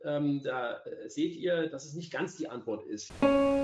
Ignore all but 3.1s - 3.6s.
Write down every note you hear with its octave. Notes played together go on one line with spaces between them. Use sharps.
C#4